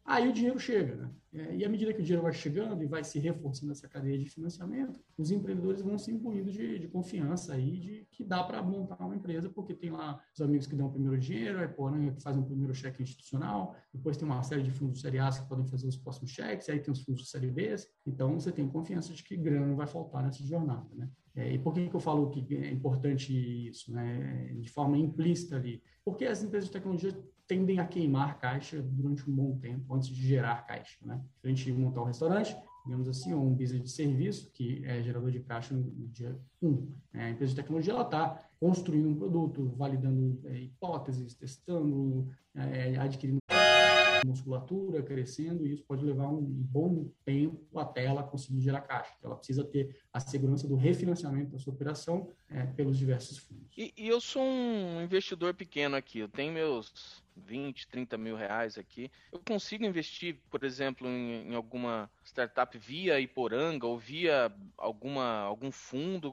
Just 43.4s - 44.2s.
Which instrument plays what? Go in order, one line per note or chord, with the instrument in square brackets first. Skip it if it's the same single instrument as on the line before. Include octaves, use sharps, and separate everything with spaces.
[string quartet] F#4 D#5 F5 G#5 D#6 F#6